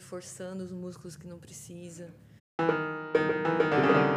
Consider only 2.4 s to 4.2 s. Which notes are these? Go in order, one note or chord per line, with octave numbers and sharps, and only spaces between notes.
E3
D#3
D#3
D#3
E3
D#3
D3
C3
C#3
D#3
D3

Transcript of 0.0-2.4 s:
e forçando os músculos que não precisa.